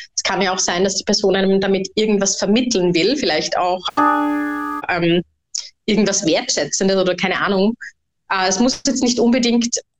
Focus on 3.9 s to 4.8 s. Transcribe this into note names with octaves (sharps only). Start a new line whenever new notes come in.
D4 G#4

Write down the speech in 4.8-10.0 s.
ähm, irgendwas Wertschätzendes oder keine Ahnung. Äh, es muss jetzt nicht unbedingt